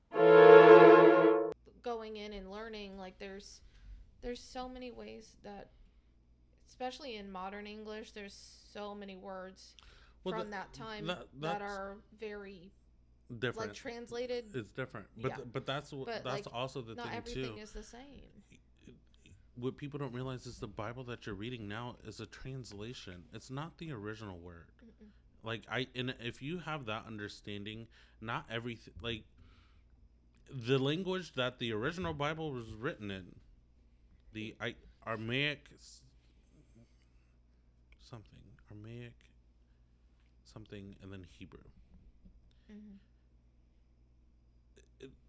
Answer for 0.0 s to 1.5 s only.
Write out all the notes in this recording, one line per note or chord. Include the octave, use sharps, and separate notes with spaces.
E3 F4 A4 A#4 C#5